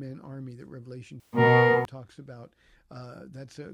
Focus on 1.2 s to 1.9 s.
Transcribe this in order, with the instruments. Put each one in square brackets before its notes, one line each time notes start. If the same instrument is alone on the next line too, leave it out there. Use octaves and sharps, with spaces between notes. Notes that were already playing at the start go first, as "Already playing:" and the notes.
[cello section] B2 [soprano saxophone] A#4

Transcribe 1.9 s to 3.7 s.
talks about. Uh, that's a